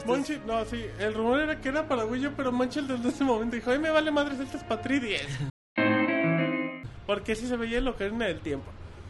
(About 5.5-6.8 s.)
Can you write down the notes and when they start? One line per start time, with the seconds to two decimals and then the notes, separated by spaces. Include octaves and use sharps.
5.78 A2 C4 D#4
6.08 C#4 E4
6.24 E3
6.38 C4 D#4